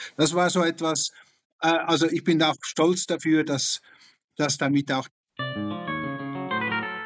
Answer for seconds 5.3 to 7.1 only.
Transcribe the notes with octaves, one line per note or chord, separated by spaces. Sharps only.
C3 D5
G#2
F3
D#2 C#5
C#3
C#3
F#3
A2 C5
B4
F#3 A#4
A4